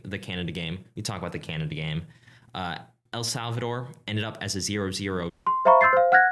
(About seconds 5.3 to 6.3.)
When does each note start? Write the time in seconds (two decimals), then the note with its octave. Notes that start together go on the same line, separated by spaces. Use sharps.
5.47 C6
5.65 C5 E5 F5 A#5 B5 C#6
5.81 C6 E6 G6 A6 C7
5.93 C5 F5
6.12 F#5 F6 F#6 G#6 A#6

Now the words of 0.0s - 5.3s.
the Canada game, we talk about the Canada game. Uh, El Salvador ended up as a 0 0